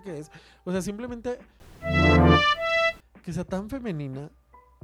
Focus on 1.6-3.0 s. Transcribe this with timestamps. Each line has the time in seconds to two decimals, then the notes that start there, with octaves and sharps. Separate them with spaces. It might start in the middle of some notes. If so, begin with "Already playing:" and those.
1.82 E2 D3 F3 E5
2.20 D5
2.56 E5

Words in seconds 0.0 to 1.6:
que es. O sea, simplemente